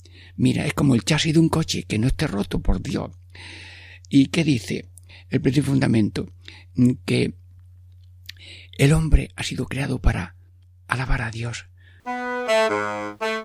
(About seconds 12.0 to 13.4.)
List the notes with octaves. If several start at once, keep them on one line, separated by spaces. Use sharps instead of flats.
B3
A3
G#2
A3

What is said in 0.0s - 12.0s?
Mira, es como el chasis de un coche que no esté roto, por Dios. ¿Y qué dice el principio fundamento? Mm, Que el hombre ha sido creado para alabar a Dios,